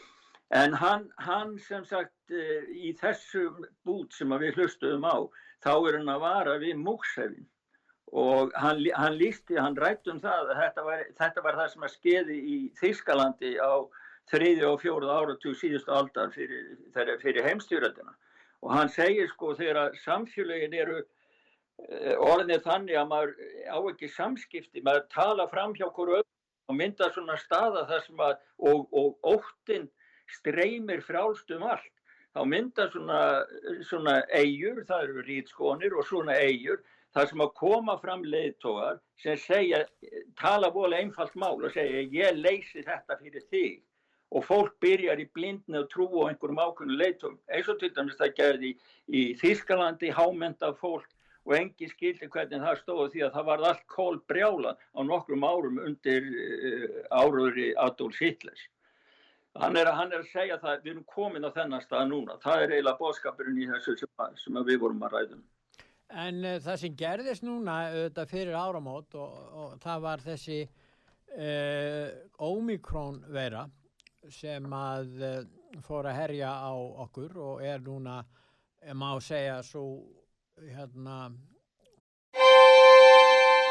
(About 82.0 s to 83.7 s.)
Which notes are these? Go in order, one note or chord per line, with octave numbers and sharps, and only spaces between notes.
C5 G5 A5 C6